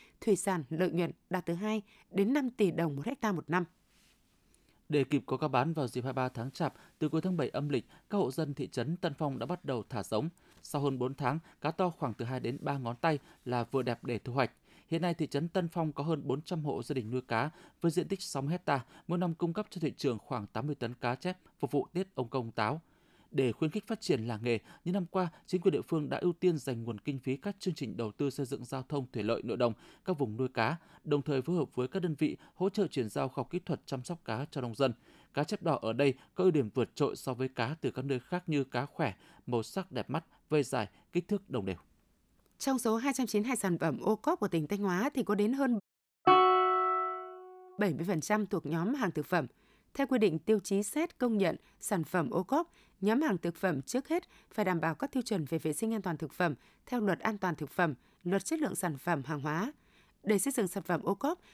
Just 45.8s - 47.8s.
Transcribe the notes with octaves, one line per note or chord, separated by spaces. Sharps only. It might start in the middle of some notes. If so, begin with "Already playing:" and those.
F#4 E5